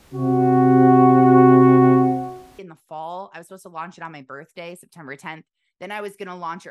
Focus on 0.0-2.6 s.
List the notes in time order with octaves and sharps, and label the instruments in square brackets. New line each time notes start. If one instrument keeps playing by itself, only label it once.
[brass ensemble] C3 F#4